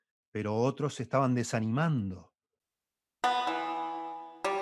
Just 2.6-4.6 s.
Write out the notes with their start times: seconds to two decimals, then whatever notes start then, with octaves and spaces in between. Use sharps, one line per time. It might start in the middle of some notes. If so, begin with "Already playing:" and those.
3.24 B3
3.47 E3
4.44 G3